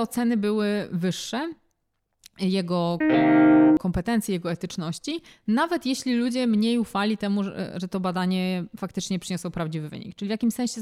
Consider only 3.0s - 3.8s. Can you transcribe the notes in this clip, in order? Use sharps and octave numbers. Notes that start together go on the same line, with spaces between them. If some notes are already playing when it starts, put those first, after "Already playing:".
Already playing: D#4
C3 D#3 A#3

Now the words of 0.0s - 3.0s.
oceny były wyższe jego